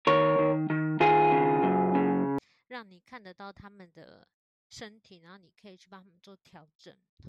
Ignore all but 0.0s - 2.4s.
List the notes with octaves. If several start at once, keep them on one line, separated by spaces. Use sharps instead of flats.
D#3 A#4 C#5
D#3
D#3
D#3 F4 G#4
C#3
F#2
C#3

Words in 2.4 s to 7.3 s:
让你看得到他们的身体，然后你可以去帮他们做调整。